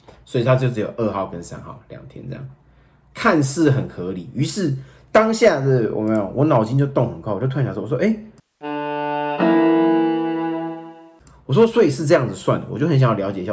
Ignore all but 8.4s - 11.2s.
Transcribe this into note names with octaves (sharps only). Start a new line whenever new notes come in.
D3
E3 F#3 A#3 E4